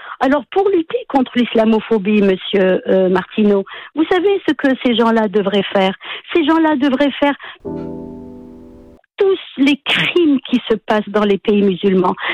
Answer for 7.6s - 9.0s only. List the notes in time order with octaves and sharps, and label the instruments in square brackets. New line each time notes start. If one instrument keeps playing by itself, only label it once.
[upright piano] E2 E3 G3 D4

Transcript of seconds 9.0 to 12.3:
tous les crimes qui se passent dans les pays musulmans.